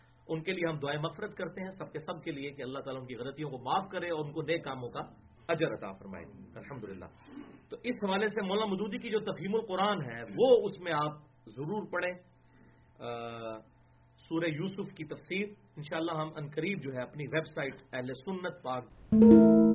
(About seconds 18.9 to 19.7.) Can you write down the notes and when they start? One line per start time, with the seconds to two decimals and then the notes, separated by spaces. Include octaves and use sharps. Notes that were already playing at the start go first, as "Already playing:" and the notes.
19.12 A3
19.22 A#4
19.31 E4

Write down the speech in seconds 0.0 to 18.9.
ان کے لیے ہم دعائیں مفرت کرتے ہیں، سب کے سب کے لیے کہ اللہ تعالیٰ ان کی غلطیوں کو معاف کرے اور ان کو نئے کاموں کا اجر عطا فرمائے۔ الحمد تو اس حوالے سے مولانا مدودی کی جو تفہیم القرآن ہے وہ اس میں آپ ضرور پڑھیں۔ سورہ یوسف کی تفسیر انشاءاللہ ہم انقریب جو ہے اپنی ویب سائٹ اہل سنت پاک